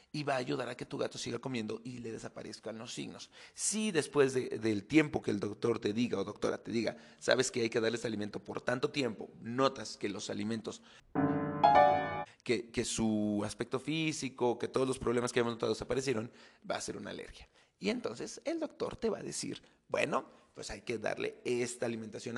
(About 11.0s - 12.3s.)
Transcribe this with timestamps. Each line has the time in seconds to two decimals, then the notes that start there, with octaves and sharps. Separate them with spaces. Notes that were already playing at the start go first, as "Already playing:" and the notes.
11.15 G#1 F#2 D3
11.64 F5 G#5
11.75 D5 F#5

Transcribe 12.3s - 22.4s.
que, que su aspecto físico, que todos los problemas que hemos notado desaparecieron, va a ser una alergia. Y entonces el doctor te va a decir, bueno, pues hay que darle esta alimentación